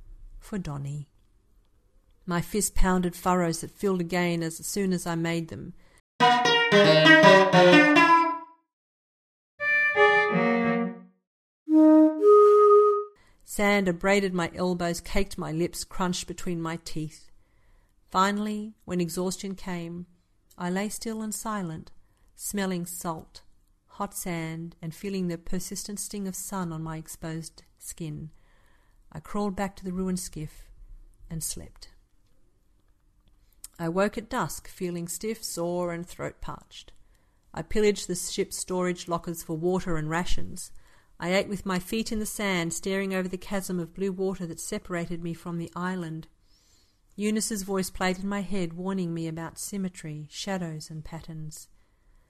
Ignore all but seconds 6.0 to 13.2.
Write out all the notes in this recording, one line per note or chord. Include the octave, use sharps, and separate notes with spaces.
A#3
A#4
G3
D#3
D#4
F#3
F3
D4
E4
D5
G#4 D5
F#3 A#3
D#4
G#4